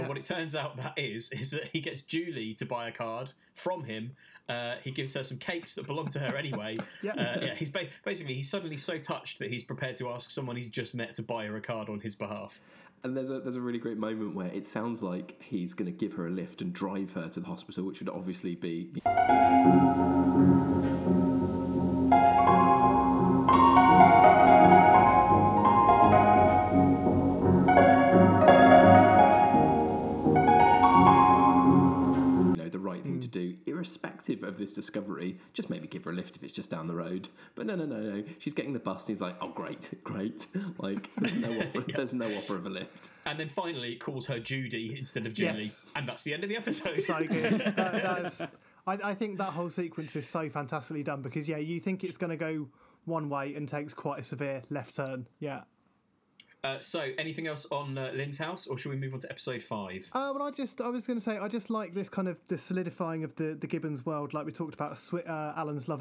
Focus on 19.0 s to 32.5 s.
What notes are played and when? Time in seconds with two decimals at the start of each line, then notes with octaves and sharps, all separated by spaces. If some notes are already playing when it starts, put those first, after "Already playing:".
19.06 F5
19.17 F#5
19.29 F2 F5 G#5
19.65 C#3 F#3
20.00 F2
20.35 C#3 F#3
20.71 F1
21.06 F2 C3 F#3
21.41 F1
21.77 F2 C3 F#3
22.12 C2 F5 G#5
22.38 C#6
22.47 C3 F#3 G#5 C6
22.82 C2
23.18 C3 F#3
23.49 C6
23.53 F2 A#5 C#6
23.76 F#5 A#5
23.89 D#3 F#3
24.00 F5 G#5
24.23 F2 D#5 F#5
24.40 F#5
24.47 F5 G#5
24.59 D#3 F#3 G#5
24.71 F#5 A#5
24.94 A#1 G#5 C6
25.30 G#2 D#3 G#3
25.57 A#5
25.65 A#1 G#5 C6
25.88 F5 G#5
26.00 G#2 D#3 G#3 G#5
26.12 D#5 F#5
26.36 F#1
26.71 F#2 C#3 F#3
27.06 F#1
27.42 F#2 C#3 F#3
27.68 F#5
27.76 G#1 C#5 F5
28.12 G#2 F#3
28.41 D#5
28.48 G#1 C#5 F5
28.62 F5
28.71 D#5 F#5
28.83 G#2 F#3
28.94 D#5 F#5
29.18 F1 F5 G#5
29.53 D#2 D#3
29.89 F1
30.24 D#2 D#3
30.36 F#5
30.47 G#5
30.59 F2 F#5 A#5
30.83 A#5 C#6
30.95 C#3 F#3
31.07 G#5 C6
31.30 F2
31.65 C#3 F#3
32.01 F2
32.36 F#3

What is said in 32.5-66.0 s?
know the right thing to hmm. do, irrespective of this discovery. Just maybe give her a lift if it's just down the road. But no, no, no, no. She's getting the bus. And he's like, oh great, great. Like there's no offer. There's no offer of a lift. And then finally it calls her Judy instead of Julie, Yes. and that's the end of the episode. So good. that, that's, I, I think that whole sequence is so fantastically done because, yeah, you think it's going to go one way and takes quite a severe left turn. Yeah. Uh, so, anything else on uh, Lynn's house, or should we move on to episode five? Uh, well, I just I was going to say I just like this kind of the solidifying of the the Gibbons world, like we talked about swi- uh, Alan's love